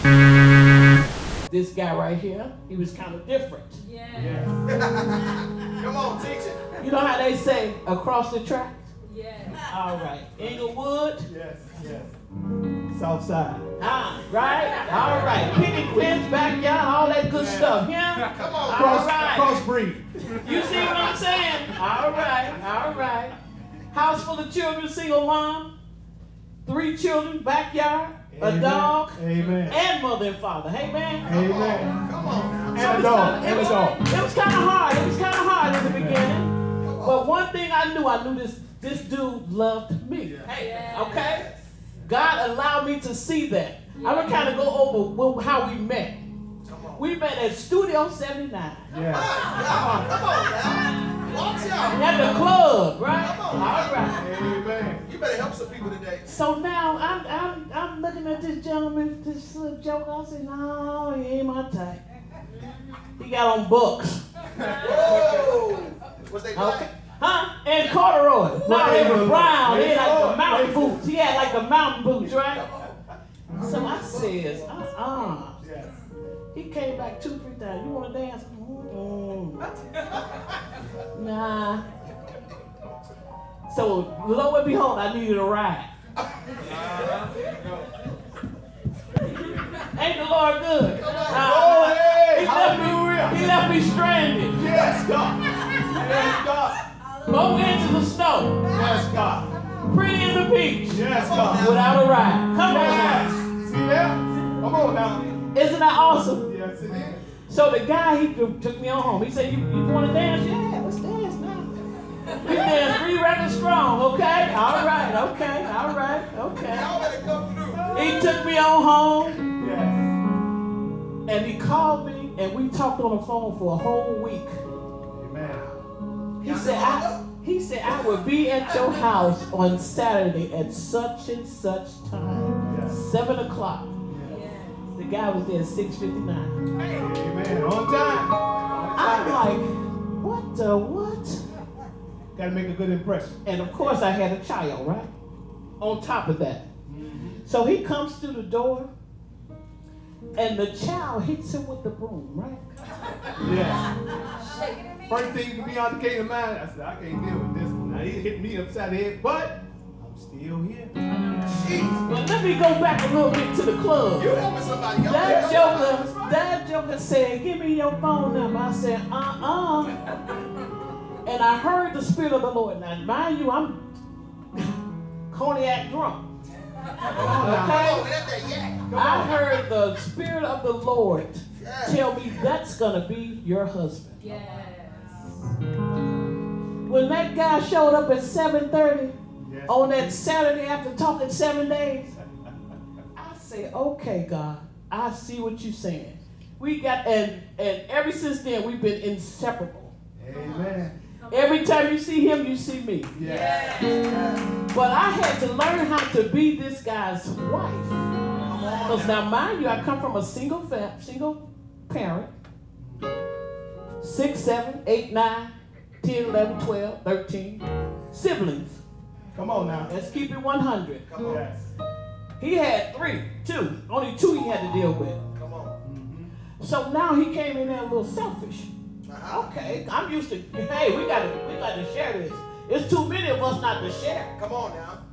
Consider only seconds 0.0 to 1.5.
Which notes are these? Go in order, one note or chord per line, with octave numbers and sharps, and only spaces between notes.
C#3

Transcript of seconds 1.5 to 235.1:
This guy right here, he was kind of different. Yeah. Come on, teach it. You know how they say across the track? Yeah. All right. Englewood, Yes, yes. South Side. Ah, right? All right. Picket fence, backyard, all that good stuff. Yeah? Come on, All cross, right. crossbreed. You see what I'm saying? All right, all right. House full of children, single mom, three children, backyard, a dog, Amen. and mother and father. Hey, man. Amen. Come on. So And it a dog. kinda- And a it dog. was- It was kind of hard. It was kind of hard in the beginning. Come on. But one thing I knew, I knew this this dude loved me. Hey, okay? God allowed me to see that. I'm gonna kind of go over how we met. Come on. We met at Studio 79 Yeah. Ah, y'all, come on now. Watch out. at the club, right? Come on. All right. Amen. You better help some people today. So now I'm I'm I'm looking at this gentleman, this little joker. I said, no, he ain't my type. He got on books. Whoa. was they Okay. Huh? And corduroy. No, Right. they were brown. They had like the mountain boots. He had like the mountain boots, right? So I says, uh-uh. He came back two, three times. You want to dance? Mm-mm. Nah. So lo and behold, I needed a ride. Ain't the Lord good? Uh, he, left me, he left me stranded. Yes, God. Yes, God. Go into the snow, Yes, God. pretty as a peach, Yes, God. without a ride. Come on Yes. now. See there? Come on now. Isn't that awesome? Yes, it is. So the guy, he took took me on home. He said, you, you want to dance? Yeah, let's dance now. We dance three records strong, okay? All right, okay, all right, okay. Y'all better come through. He took me on home Yes. and he called me and we talked on the phone for a whole week. Amen. He said, I, he said, I will be at your house on Saturday at such and such time, Yes. seven o'clock. The guy was there at 6:59. Amen. On time. I'm like, what the what? Gotta make a good impression. And of course, I had a child, right? On top of that. Mm-hmm. So he comes through the door, and the child hits him with the broom, right? Yes. First thing to be on the came to mind, I said, I can't deal with this one. Now he hit me upside the head, but I'm still here. Jeez. But let me go back a little bit to the club. You helping somebody. Y'all That helping joker, somebody. that joker said, give me your phone number. I said, uh-uh. And I heard the Spirit of the Lord. Now, mind you, I'm cognac drunk. Okay? I heard the Spirit of the Lord tell me that's gonna be your husband. Yes. When that guy showed up at 7:30 Yes. on that Saturday after talking seven days, I say, okay, God, I see what you're saying. We got and and ever since then we've been inseparable. Amen. Every time you see him, you see me. Yes. But I had to learn how to be this guy's wife. Because now, mind you, I come from a single fa- single parent. Six, seven, eight, nine, 10, 11, 12, 13 siblings. Come on now. Let's keep it 100. Come on. Yes. He had three, two. Only two he had to deal with. Come on. Mm-hmm. So now he came in there a little selfish. Okay, I'm used to. Hey, we got to we got to share this. It's too many of us not to share. Come on now.